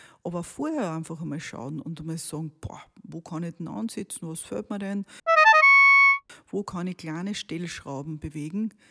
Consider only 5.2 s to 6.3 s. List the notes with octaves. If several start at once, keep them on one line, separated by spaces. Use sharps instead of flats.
E5
D#5
A5
D#5
C#6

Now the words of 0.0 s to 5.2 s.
Aber vorher einfach einmal schauen und einmal sagen, boah, wo kann ich denn ansetzen, was fällt mir denn,